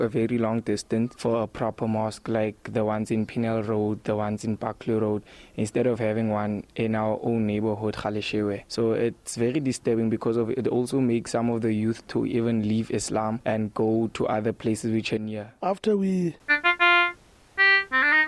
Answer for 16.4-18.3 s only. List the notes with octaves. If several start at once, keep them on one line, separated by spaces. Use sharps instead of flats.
D4
F4
F4
G4
C4
D4
D#4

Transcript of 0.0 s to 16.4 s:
a very long distance for a proper mosque like the ones in Pinel Road, the ones in Baklu Road, instead of having one in our own neighborhood Khalishewe. So it's very disturbing because of it also makes some of the youth to even leave Islam and go to other places which are near. After we